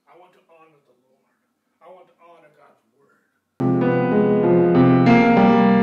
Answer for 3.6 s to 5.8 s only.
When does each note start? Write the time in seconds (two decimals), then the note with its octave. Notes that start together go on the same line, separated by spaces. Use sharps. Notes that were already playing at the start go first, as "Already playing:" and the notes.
Already playing: C3 F3 G#3
3.81 B3
4.12 G#3
4.43 F3
4.75 C3
5.06 A#3
5.37 G3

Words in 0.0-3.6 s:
I want to honor the Lord. I want to honor God's word.